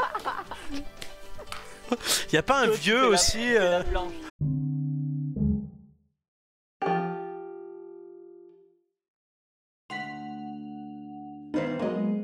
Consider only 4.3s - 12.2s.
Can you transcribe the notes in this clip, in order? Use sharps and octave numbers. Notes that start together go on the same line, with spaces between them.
D3 C4
D#2 D3 F#3 G#3
F3 G4
D2 F#5 C6 B6 F7
G2 D#3 E3 B3 D#4 C5
F#3 G#3 A#3 D#5